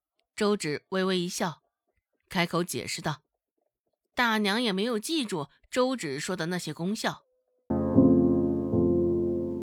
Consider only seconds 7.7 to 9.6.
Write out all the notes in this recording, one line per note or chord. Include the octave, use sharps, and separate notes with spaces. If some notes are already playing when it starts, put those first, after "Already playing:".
Already playing: F2 C#3 A3 C4 F4
F2 C#3 A3 C4 F4
F2 C#3 A3 C4 F4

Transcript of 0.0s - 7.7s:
周芷微微一笑。开口解释道：“大娘也没有记住周芷说的那些功效，